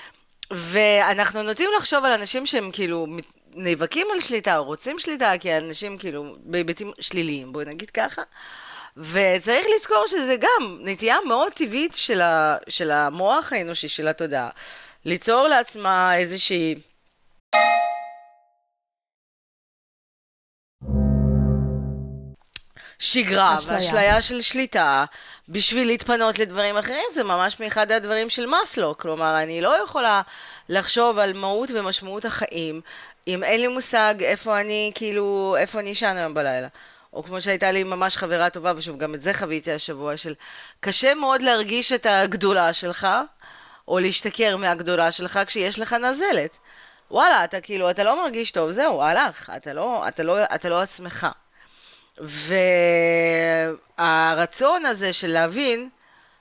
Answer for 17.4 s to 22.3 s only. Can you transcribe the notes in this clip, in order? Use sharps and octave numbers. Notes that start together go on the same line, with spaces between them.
D#5 F5 G#5 D#6 A#6 C7
C#2 C3